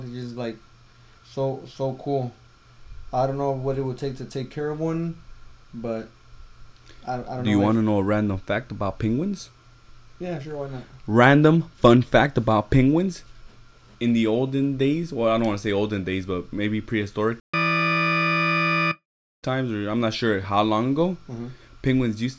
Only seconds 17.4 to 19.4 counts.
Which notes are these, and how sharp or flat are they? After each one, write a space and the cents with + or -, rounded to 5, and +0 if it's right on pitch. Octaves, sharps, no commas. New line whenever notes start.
E3 +0 D5 +0 D#6 -20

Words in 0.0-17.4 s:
is just like so so cool. I don't know what it would take to take care of one, but I, I don't know. Do you want to know a random fact about penguins? Yeah, sure. Why not? Random fun fact about penguins. In the olden days, well, I don't want to say olden days, but maybe prehistoric